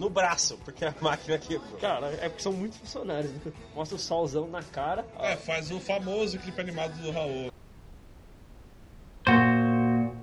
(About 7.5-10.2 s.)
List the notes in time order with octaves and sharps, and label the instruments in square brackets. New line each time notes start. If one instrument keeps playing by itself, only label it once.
[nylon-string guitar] A#2 A#3 [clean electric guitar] F#4 C5